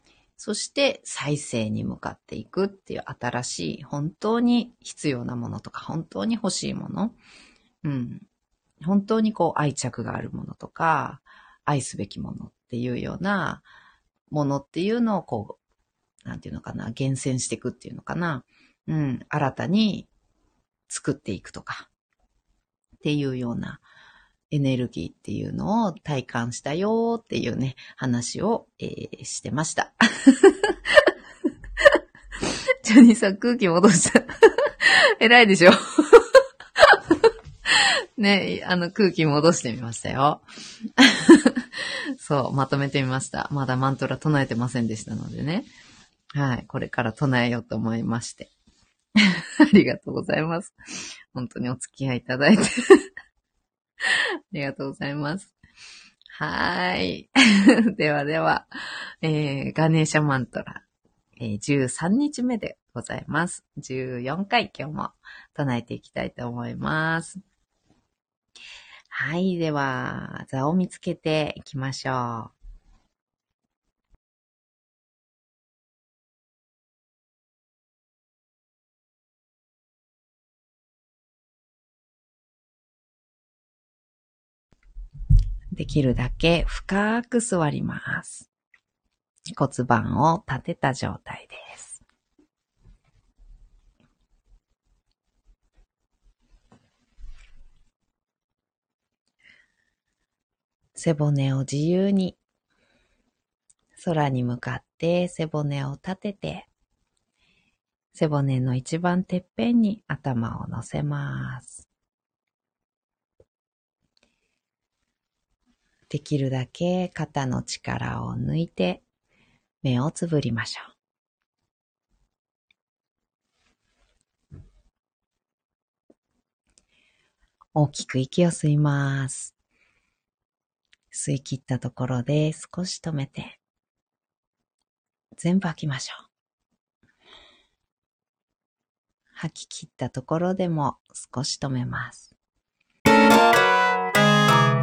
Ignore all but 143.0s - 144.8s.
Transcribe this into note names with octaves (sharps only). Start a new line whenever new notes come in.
A3 C#4 D4 A4 A#4
A#3 F4 A#4 D#5 A5
F#3 A#4 B4 B5 D6 G#6
D3 G#3 C4 G#4 D#5
C3 E3 A#5 D6